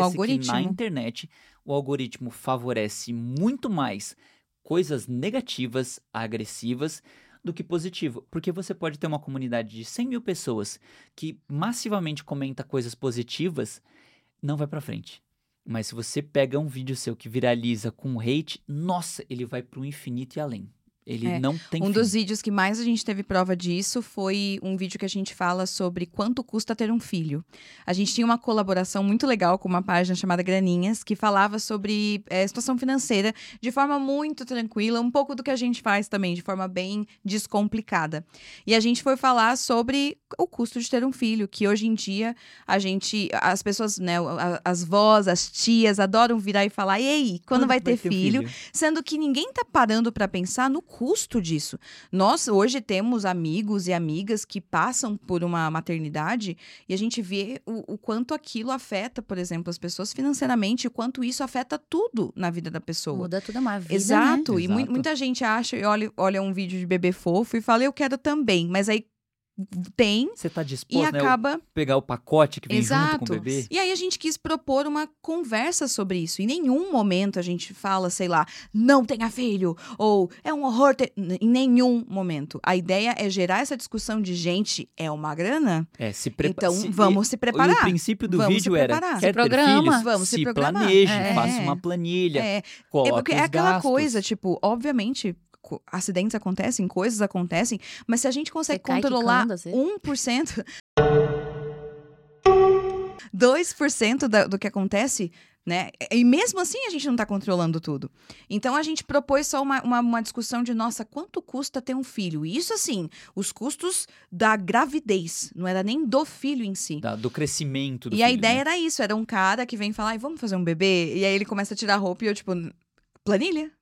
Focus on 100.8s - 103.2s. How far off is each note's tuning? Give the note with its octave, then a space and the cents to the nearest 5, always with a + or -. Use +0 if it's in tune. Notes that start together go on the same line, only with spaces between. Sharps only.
D3 +15
G4 -45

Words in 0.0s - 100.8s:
que algoritmo. na internet o algoritmo favorece muito mais coisas negativas, agressivas. Do que positivo. Porque você pode ter uma comunidade de 100 mil pessoas que massivamente comenta coisas positivas, não vai pra frente. Mas se você pega um vídeo seu que viraliza com hate, nossa, ele vai pro infinito e além. Ele É, não tem Um fim. dos vídeos que mais a gente teve prova disso foi um vídeo que a gente fala sobre quanto custa ter um filho. A gente tinha uma colaboração muito legal com uma página chamada Graninhas, que falava sobre eh, situação financeira de forma muito tranquila, um pouco do que a gente faz também, de forma bem descomplicada. E a gente foi falar sobre o custo de ter um filho, que hoje em dia a gente, as pessoas, né, as vós, as tias adoram virar e falar: "Ei, quando, vai ter um filho?" Sendo que ninguém tá parando para pensar no custo disso. Nós hoje temos amigos e amigas que passam por uma maternidade e a gente vê o, o quanto aquilo afeta, por exemplo, as pessoas financeiramente, o quanto isso afeta tudo na vida da pessoa. Muda tudo uma vida, Exato, né? e Exato. muita gente acha e olha, olha um vídeo de bebê fofo e fala, eu quero também, mas aí tem Você tá e disposto né, acaba pegar o pacote que vem junto Exato. com o bebê? E aí a gente quis propor uma conversa sobre isso. Em nenhum momento a gente fala, sei lá, não tenha filho, ou é um horror ter... Em nenhum momento. A ideia é gerar essa discussão de gente, é uma grana? É, se prepara. Então vamos se E o preparar. princípio do Vamos vídeo se era, preparar. quer Se programa. filhos? Vamos se se programar. planeje, É. faça uma planilha, É, é coloque porque os é aquela gastos. coisa, tipo, obviamente, acidentes acontecem, coisas acontecem, mas se a gente consegue Você controlar quicando, às vezes. 1%,